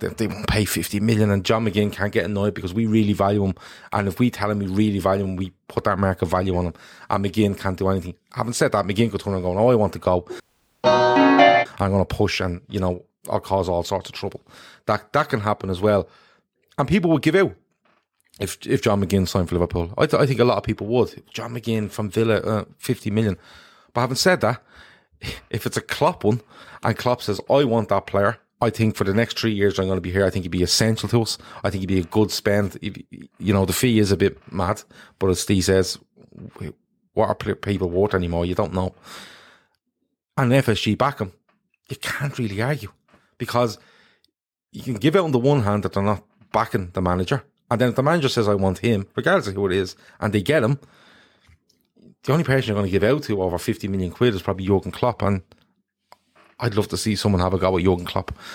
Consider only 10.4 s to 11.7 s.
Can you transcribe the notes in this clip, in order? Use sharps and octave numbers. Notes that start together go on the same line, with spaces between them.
B2 D#4
C#4 A4
D5 F5 G5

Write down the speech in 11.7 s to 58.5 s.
I'm going to push and, you know, I'll cause all sorts of trouble. That, that can happen as well. And people would give out if, if John McGinn signed for Liverpool. I, th- I think a lot of people would. John McGinn from Villa, uh, 50 million. But having said that, if it's a Klopp one and Klopp says, I want that player, I think for the next three years I'm going to be here, I think he'd be essential to us. I think he'd be a good spend. You know, the fee is a bit mad, but as Steve says, what are people worth anymore? You don't know. And FSG back him, you can't really argue because you can give out on the one hand that they're not backing the manager. And then if the manager says, I want him, regardless of who it is, and they get him, the only person you're going to give out to over 50 million quid is probably Jurgen Klopp. And I'd love to see someone have a go at Jurgen Klopp